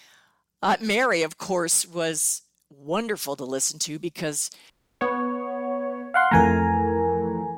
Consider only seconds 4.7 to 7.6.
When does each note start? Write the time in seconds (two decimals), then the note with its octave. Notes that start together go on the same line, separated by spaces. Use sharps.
5.01 B3 C#5
6.14 F5 F#5 C6
6.31 F2 E3 A3 A#4 G#5 A#5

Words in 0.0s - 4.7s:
Uh, Mary, of course, was wonderful to listen to because